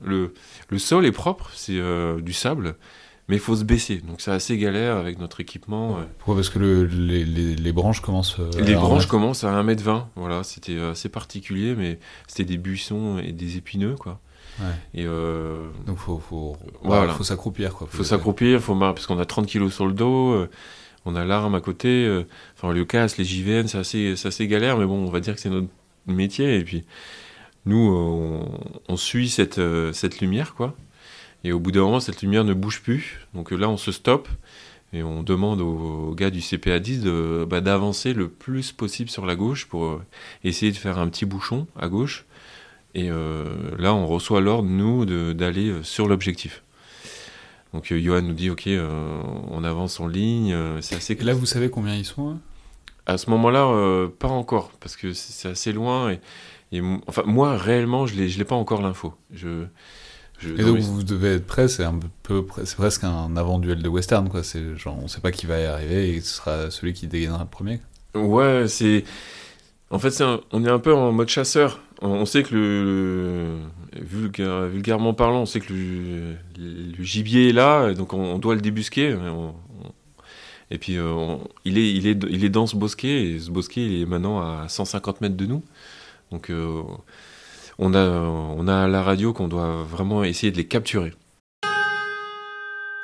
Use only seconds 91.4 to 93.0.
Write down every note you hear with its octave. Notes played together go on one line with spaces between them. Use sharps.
G#4 G6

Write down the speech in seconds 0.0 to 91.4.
Le, le sol est propre, c'est euh, du sable, mais il faut se baisser. Donc c'est assez galère avec notre équipement. Pourquoi? Parce que le, les, les, branches commencent. les branches commencent à 1m20. Voilà, c'était assez particulier, mais c'était des buissons et des épineux, quoi. Et Donc faut, faut, voilà. faut s'accroupir, quoi. Faut s'accroupir, faut parce qu'on a 30 kilos sur le dos on a l'arme à côté, euh, enfin le casse, les JVN, c'est assez, assez galère, mais bon, on va dire que c'est notre métier. Et puis, nous, euh, on, suit cette, euh, cette lumière, quoi. Et au bout d'un moment, cette lumière ne bouge plus. Donc là, on se stoppe et on demande aux, gars du CPA 10 de, bah, d'avancer le plus possible sur la gauche pour essayer de faire un petit bouchon à gauche. Et là, on reçoit l'ordre, nous, d'aller sur l'objectif. Donc euh, Johan nous dit ok, euh, on avance en ligne, euh, c'est assez. Là, vous savez combien ils sont hein À ce moment-là, pas encore, parce que c'est assez loin. Et, enfin, moi, réellement, je l'ai pas encore l'info. Je, et donc vous devez être prêt, c'est un peu, c'est presque un avant-duel de western, quoi. C'est genre, on sait pas qui va y arriver et ce sera celui qui dégainera le premier. Ouais, c'est. En fait, on est un peu en mode chasseur. On sait que le, vulgairement parlant, on sait que le, gibier est là, donc on, doit le débusquer. et puis euh, il, est, dans ce bosquet, et ce bosquet est maintenant à 150 mètres de nous. Donc euh, on, a, on a la radio qu'on doit vraiment essayer de les capturer.